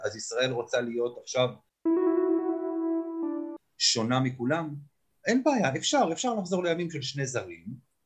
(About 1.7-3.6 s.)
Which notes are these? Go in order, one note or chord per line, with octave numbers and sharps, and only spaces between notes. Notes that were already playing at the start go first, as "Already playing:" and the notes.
E4
F#4
E4
F#4
E4
F#4
E4
D4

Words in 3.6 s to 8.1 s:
שונה מכולם? אין בעיה, אפשר, אפשר לחזור לימים של שני זרים,